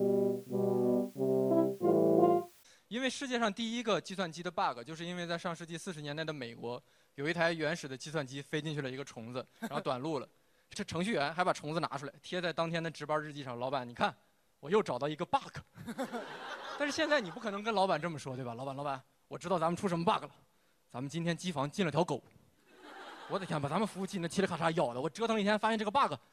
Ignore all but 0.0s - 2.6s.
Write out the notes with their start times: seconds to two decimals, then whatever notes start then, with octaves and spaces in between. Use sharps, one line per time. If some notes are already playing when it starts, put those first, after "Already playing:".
Already playing: B2 G3
0.49 B2 G3
1.16 C3 G3
1.49 E4
1.82 A2 E3 G3 F4
2.16 F4